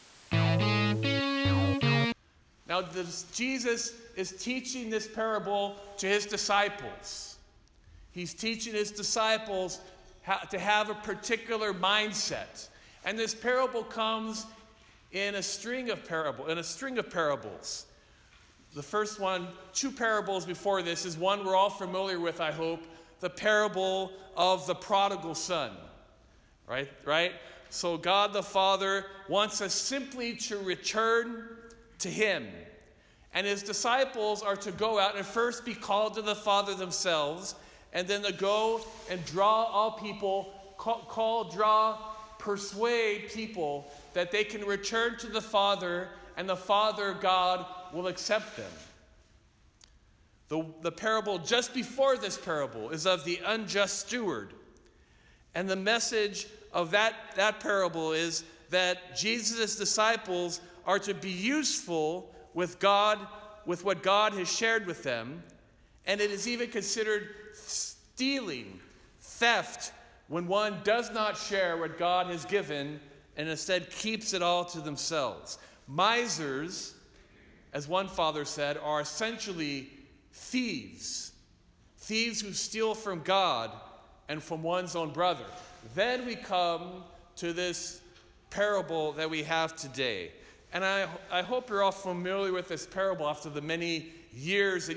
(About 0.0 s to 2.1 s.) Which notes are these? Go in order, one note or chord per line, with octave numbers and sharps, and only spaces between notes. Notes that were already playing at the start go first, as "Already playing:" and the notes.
A2 E3
G#3 G#4
C#4
G2
C#3 A#3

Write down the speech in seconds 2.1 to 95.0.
Now, this, Jesus is teaching this parable to his disciples. He's teaching his disciples how, to have a particular mindset. And this parable comes in a string of parable, in a string of parables. The first one, two parables before this, is one we're all familiar with, I hope the parable of the prodigal son. Right? Right? So God the Father wants us simply to return to Him. And His disciples are to go out and first be called to the Father themselves, and then to go and draw all people, call, call draw, persuade people that they can return to the Father, and the Father, God, will accept them. The, the parable just before this parable is of the unjust steward. And the message of that, that parable is that Jesus' disciples are to be useful with God, with what God has shared with them. And it is even considered stealing, theft, when one does not share what God has given and instead keeps it all to themselves. Misers, as one father said, are essentially thieves, thieves who steal from God and from one's own brother. Then we come to this parable that we have today. And I, I hope you're all familiar with this parable after the many years that